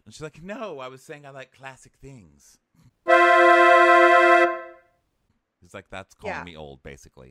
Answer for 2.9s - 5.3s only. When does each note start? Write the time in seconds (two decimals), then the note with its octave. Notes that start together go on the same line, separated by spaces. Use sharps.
3.08 F4 C5 E5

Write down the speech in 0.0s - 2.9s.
And she's like, No, I was saying I like classic things.